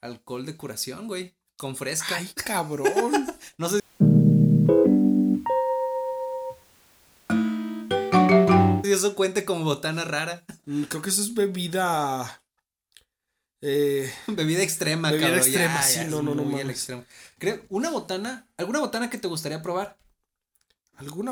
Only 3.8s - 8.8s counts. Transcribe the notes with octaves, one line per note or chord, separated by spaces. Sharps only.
B2 D#3 G3 G#3 A#3
E4 G#4 B4 C5
G3 B3 D4
C5 A#5
A3 D#4 E4
G4 B4
F#3 D4 D#4 F#4 F#5 C#6
F#3 G4 E5
G2 F#3 E4 F#4 G5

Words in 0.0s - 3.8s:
alcohol de curación, güey. Con fresca. Ay, cabrón. No sé